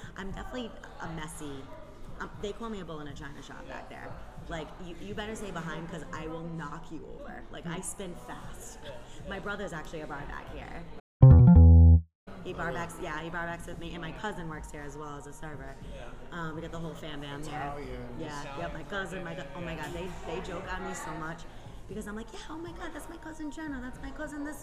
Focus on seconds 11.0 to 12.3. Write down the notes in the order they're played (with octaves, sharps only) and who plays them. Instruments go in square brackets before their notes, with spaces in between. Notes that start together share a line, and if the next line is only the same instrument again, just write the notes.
[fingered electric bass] C3
E2
B2
F3
E2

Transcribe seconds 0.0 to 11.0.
I'm definitely a messy. Um, they call me a bull in a china shop back there. Like you, you better stay behind because I will knock you over. Like I spin fast. My brother's actually a bar back here.